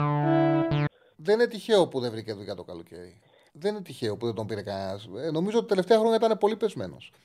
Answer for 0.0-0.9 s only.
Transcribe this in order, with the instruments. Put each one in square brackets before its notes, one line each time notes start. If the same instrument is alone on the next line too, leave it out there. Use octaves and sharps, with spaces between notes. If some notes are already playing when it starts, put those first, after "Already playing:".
Already playing: [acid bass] D3
[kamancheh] E4
[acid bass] D3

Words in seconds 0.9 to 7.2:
δεν είναι τυχαίο που δεν βρήκε δουλειά το καλοκαίρι. Δεν είναι τυχαίο που δεν τον πήρε κανένας. Ε, νομίζω ότι τα τελευταία χρόνια ήταν πολύ πεσμένος.